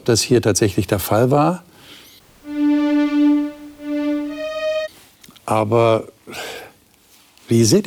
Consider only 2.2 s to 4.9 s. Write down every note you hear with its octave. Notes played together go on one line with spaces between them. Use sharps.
D4
D4
D#5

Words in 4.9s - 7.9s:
Aber wie seht